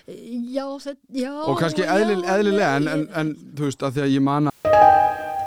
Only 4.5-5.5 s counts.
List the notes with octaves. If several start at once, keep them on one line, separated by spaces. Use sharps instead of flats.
D#5
G#5
G5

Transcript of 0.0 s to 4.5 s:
Já, þetta, já. og kannski já, eðlil, eðlilega en, en, en þú veist að því að ég man